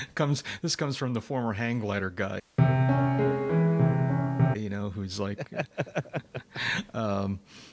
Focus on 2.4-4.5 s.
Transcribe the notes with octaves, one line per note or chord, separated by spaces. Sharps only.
C3
C#4
G#3
E3
C3
C#4
C3